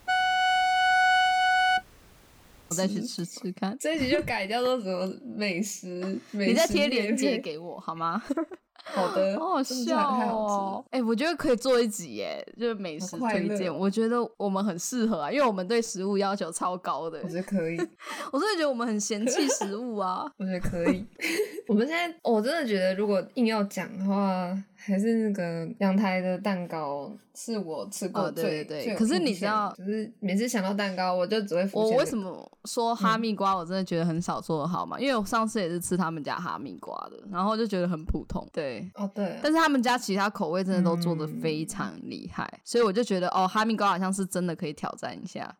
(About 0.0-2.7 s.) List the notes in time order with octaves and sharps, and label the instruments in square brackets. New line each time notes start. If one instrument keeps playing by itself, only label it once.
[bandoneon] F#5 F#6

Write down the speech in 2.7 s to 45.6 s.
我再去。吃吃看。这一集就改叫做什么美食？美食你再贴链接给我好吗？好的， 好好笑哦！哎、我觉得可以做一集耶，就是美食推荐。哦我觉得我们很适合啊，因为我们对食物要求超高的我。觉得可以，我真的觉得我们很嫌弃食物啊。我觉得可以。我们现在，我真的觉得，如果硬要讲的话，还是那个阳台的蛋糕是我吃过哦对最、对对最可是你知道就是每次想到蛋糕，我就只会我为什么说哈密瓜我真的觉得很少做的好嘛？因为我上次也是吃他们家哈密瓜的，然后就觉得很普通。对。哦，对，但是他们家其他口味真的都做的嗯非常厉害，所以我就觉得哦，哈密瓜好像是真的可以挑战一下。